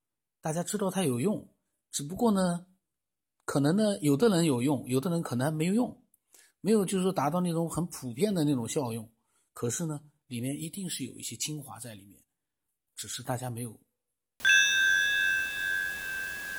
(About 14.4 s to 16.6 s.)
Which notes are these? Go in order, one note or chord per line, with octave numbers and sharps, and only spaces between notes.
G6 G#6 E7